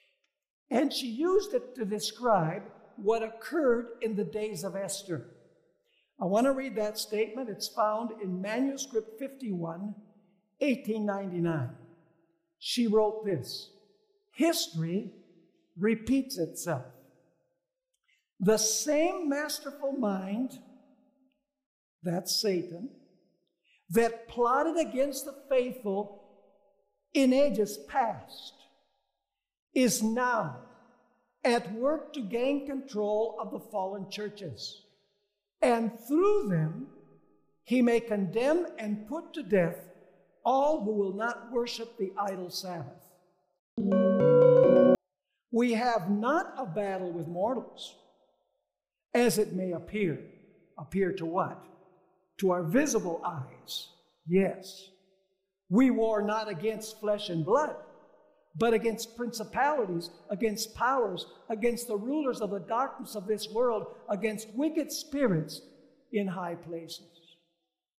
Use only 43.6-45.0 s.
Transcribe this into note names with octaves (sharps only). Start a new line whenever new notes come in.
G3 A#3
C#5
D3 B4
C5
C5
F#3 B3 D#4 F#4 C#5
C#5